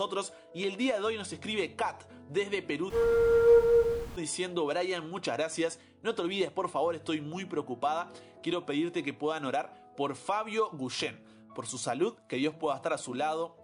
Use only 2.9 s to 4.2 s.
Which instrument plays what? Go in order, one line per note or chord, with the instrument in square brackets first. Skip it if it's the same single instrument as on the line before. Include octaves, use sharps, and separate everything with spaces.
[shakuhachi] A#4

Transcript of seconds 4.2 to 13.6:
diciendo, Brian, muchas gracias. No te olvides, por favor, estoy muy preocupada. Quiero pedirte que puedan orar por Fabio Guyen por su salud, que Dios pueda estar a su lado